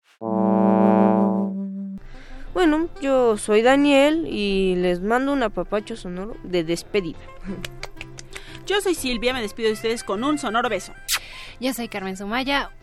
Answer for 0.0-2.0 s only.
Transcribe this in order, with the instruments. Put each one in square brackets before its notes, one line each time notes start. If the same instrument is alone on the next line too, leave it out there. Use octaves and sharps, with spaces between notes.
[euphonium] A2 [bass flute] G3